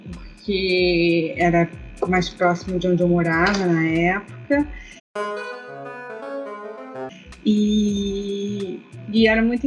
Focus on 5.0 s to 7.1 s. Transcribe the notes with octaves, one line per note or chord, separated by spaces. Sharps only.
G#3
B4
B3
C#3
B3
A3
C#4
G#3
A3
C4
C3